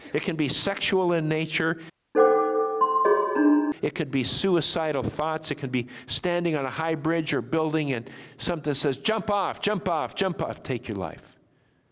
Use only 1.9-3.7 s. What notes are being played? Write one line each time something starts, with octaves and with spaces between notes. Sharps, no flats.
D#4 A4 C5 F#5 G5 D6
C6
F4 F#4 G#4 C#5 D#5
D4 D#4 A#5